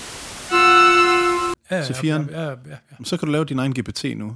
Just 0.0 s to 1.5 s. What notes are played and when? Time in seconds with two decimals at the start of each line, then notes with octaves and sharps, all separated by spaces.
0.51 F4 F#5 E6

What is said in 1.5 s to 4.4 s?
Ja, Til ja, ja, ja, ja. Så kan du lave din egen GPT nu.